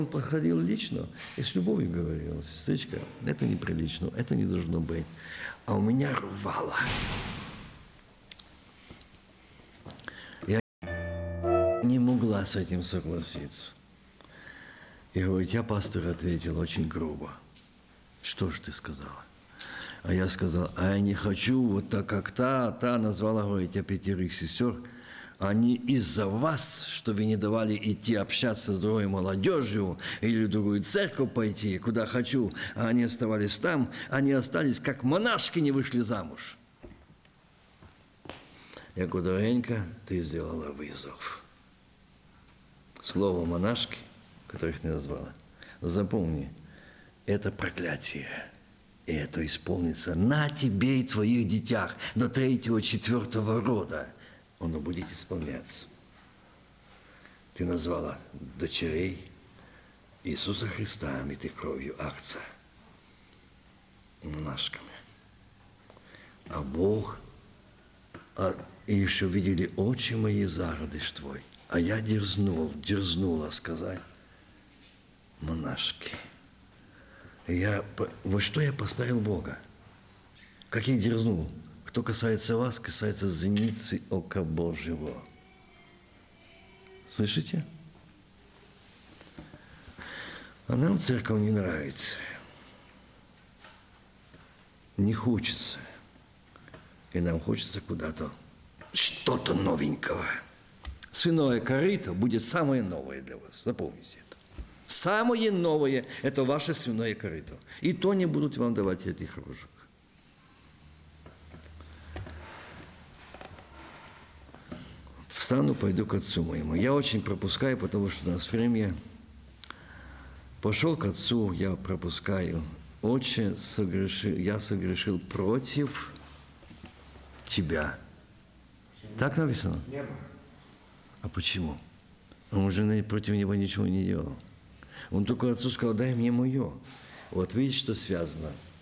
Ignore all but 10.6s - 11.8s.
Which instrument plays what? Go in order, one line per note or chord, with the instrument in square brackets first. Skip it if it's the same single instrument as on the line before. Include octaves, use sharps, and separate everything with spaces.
[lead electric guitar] F2 D5
[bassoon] A#2 [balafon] F4 F5 [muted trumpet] E5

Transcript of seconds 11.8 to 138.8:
не могла с этим согласиться. И говорит, я пастор ответил очень грубо. Что ж ты сказала? А я сказал, а я не хочу, вот так как та, та назвала, говорит, я пятерых сестер, они из-за вас, что вы не давали идти общаться с другой молодежью или в другую церковь пойти, куда хочу, а они оставались там, они остались, как монашки не вышли замуж. як удовенько ты сделала вызов. Слово монашки, которых ты назвала, запомни, это проклятие. И это исполнится на тебе и твоих детях до третьего, четвертого рода. Оно будет исполняться. Ты назвала дочерей Иисуса Христа, омитых кровью акца, монашками. А Бог, а, и еще видели очи мои зародыш твой. А я дерзнул, дерзнула сказать, монашки. Я, вот что я поставил Бога? Как я дерзнул? Кто касается вас, касается зеницы ока Божьего. Слышите? А нам церковь не нравится. Не хочется. И нам хочется куда-то что-то новенького. Свиное корыто будет самое новое для вас. Запомните это. Самое новое– это ваше свиное корыто. И то не будут вам давать этих рожек. Встану, пойду к отцу моему. Я очень пропускаю, потому что у нас время. Пошел к отцу, я пропускаю. Отче, согрешил, я согрешил против тебя. Так написано? Небо. А почему? Он же против него ничего не делал. Он только отцу сказал, дай мне мое. Вот видите, что связано?